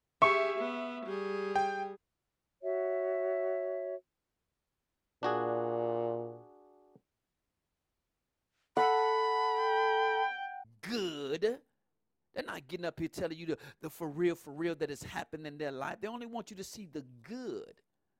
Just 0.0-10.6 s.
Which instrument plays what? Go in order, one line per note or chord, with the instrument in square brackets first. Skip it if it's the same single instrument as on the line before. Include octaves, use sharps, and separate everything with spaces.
[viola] G4 G#4 [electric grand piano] E5 [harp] C#6
[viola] B3
G3 G#4
[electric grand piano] G5
[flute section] F#4 C#5 E5
[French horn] A#2 [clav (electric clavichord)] D4 F#4 G#4
[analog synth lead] A4 [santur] F#5 [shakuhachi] B5
[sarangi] G5